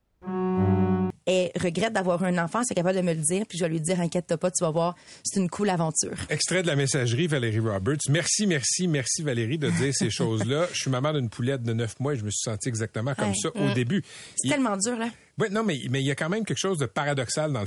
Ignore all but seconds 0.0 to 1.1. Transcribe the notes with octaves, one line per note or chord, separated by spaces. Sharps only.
F#3
G2